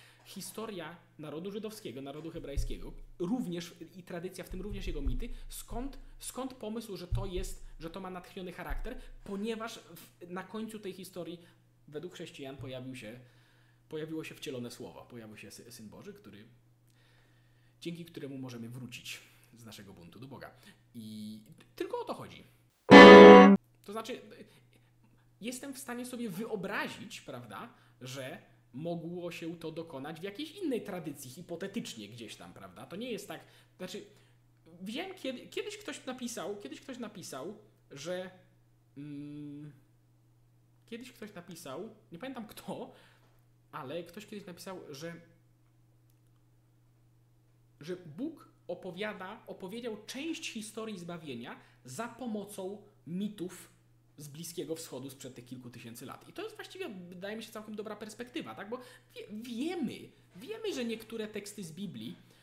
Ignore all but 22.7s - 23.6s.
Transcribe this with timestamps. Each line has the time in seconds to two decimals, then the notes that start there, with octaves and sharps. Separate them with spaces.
22.91 G3 G#3 A#3 B3 C#4 E4 G#4 B4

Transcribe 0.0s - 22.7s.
Historia narodu żydowskiego, narodu hebrajskiego, również i tradycja, w tym również jego mity, skąd, skąd pomysł, że to jest, że to ma natchniony charakter, ponieważ w, na końcu tej historii według chrześcijan pojawił się pojawiło się wcielone słowo, pojawił się Syn Boży, który, dzięki któremu możemy wrócić z naszego buntu do Boga. I tylko o to chodzi.